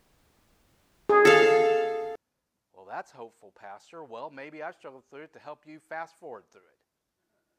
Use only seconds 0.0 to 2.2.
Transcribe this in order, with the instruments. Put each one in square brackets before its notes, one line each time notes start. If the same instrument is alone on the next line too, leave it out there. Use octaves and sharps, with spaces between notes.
[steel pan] G#4
[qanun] A4 F5